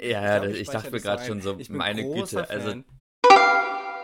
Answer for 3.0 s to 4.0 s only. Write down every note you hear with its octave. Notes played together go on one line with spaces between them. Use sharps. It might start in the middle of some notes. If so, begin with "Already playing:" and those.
B4
G4
F5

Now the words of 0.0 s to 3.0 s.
Ja, glaub, ich, ich speichere dachte mir das gerade schon so, Ich bin meine Güte. Also, Fan.